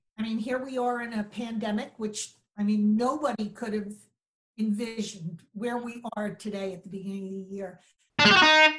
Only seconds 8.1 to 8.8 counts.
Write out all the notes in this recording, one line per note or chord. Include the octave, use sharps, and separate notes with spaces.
D4
G#3
G4
F#4
D#4